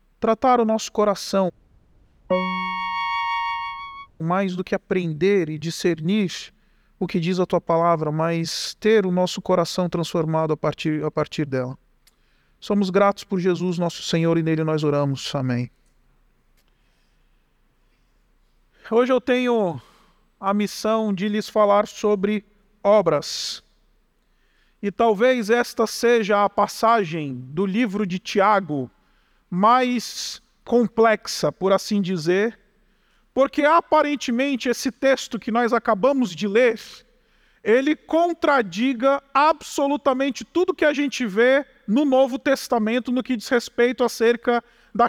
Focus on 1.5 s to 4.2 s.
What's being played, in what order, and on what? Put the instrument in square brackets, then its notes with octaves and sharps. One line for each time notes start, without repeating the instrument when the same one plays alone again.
[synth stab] F#3 [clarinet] A#5 [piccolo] C#6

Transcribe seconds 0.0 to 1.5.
tratar o nosso coração